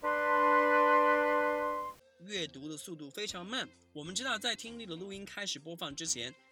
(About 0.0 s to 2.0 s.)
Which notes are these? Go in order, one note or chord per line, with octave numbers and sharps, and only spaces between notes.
D4 B4 C6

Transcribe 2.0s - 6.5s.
阅读的速度非常慢。我们知道，在听力的录音开始播放之前，